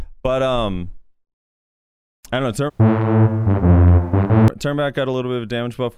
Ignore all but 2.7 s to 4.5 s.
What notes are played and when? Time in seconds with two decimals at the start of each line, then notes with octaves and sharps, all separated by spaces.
2.79 A2
3.46 G2
3.62 F2
4.13 G2
4.29 A2